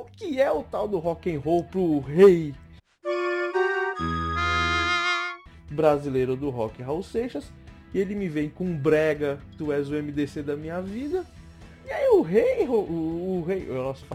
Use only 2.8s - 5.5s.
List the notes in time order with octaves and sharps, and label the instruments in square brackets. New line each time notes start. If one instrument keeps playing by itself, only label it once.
[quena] F4 [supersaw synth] D5 C#6 D#7
[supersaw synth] F#4 A#5 [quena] G4
[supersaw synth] E2 G#6 [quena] D#6
[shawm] F4
[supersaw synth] C#6